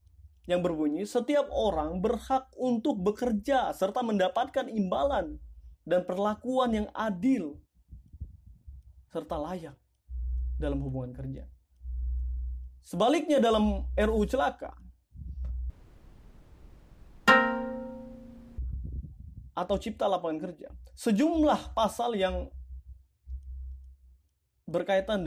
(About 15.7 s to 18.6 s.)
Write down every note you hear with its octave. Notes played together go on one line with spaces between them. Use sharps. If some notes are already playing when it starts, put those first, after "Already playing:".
A#3 C4 A#4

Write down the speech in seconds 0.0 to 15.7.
yang berbunyi setiap orang berhak untuk bekerja serta mendapatkan imbalan dan perlakuan yang adil serta layak dalam hubungan kerja. Sebaliknya dalam RUU celaka